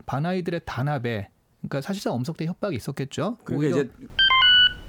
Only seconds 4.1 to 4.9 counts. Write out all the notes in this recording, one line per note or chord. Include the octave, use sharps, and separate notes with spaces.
G6
C6
F#6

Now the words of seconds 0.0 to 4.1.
반아이들의 단합에 그러니까 사실상 엄석대 협박이 있었겠죠. 그게 이제